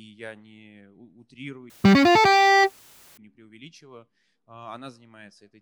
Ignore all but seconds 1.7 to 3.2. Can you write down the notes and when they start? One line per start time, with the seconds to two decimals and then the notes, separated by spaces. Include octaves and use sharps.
1.85 G3
1.95 C#4
2.05 F4
2.15 A4
2.25 G4